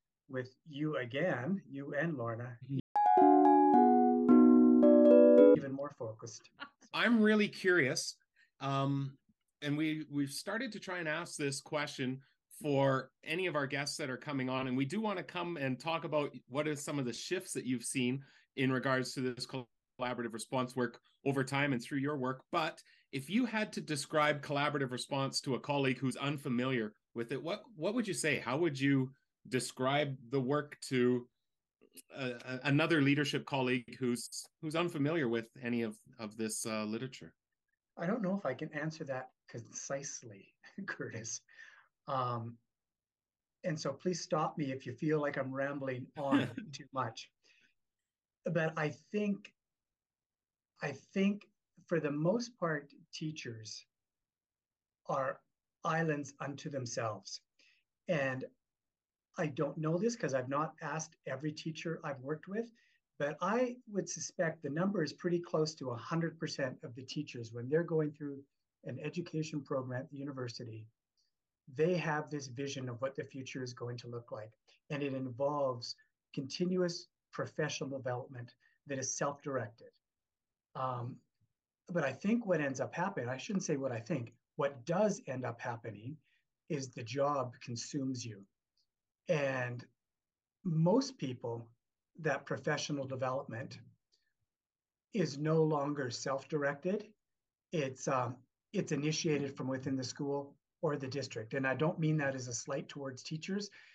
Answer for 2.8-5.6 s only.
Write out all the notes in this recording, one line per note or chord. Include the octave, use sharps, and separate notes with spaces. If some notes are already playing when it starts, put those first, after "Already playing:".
G#5
F#5
D4 F#4 F5
G#5
B3 F4 G#4 F#5
B3 D#4 F#4
B3 D#4 F#4 D5
D5
B4
D4 G#4 B4